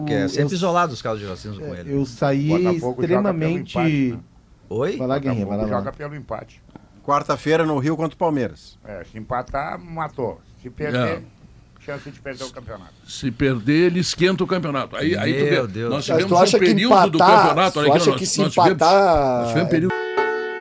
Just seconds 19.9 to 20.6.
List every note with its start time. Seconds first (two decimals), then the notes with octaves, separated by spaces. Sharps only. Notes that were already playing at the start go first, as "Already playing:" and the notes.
Already playing: F#4 A4
20.17 F#4 A4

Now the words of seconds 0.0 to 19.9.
Porque é sempre eu- isolado os casos de racismo com ele. Eu saí Botafogo extremamente. joga pelo empate, né? Oi? Vai lá, Guerrinha, vai lá. joga pelo empate. Quarta-feira no Rio contra o Palmeiras. É, se empatar, matou. Se perder, É. chance de perder o campeonato. Se perder, ele esquenta o campeonato. Aí, aí tu Deus. nós tivemos tu acha um que período do empatar- campeonato. tu olha aqui, acha nós- que se nós tivemos- empatar Nós tivemos um é período